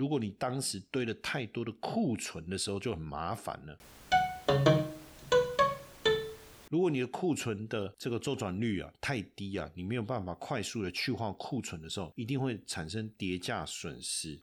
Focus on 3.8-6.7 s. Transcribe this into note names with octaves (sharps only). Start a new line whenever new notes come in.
F#5
C#3
D#3
B4
C#5
A4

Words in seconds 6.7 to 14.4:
如果你的库存的这个周转率啊太低啊，你没有办法快速的去化库存的时候，一定会产生叠价损失。